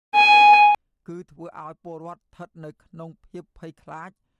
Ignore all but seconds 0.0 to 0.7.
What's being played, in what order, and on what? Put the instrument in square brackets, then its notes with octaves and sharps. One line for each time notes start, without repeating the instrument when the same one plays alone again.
[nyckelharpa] G#5